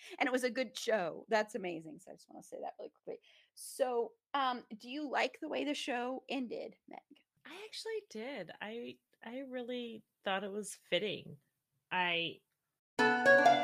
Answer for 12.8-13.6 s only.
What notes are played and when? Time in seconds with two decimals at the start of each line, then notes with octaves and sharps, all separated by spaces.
12.99 B3 A4
13.26 C#5
13.38 D4
13.45 F5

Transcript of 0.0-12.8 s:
And it was a good show. That's amazing. So I just want to say that really quickly. So, um, do you like the way the show ended, Meg? I actually did. I I really thought it was fitting. I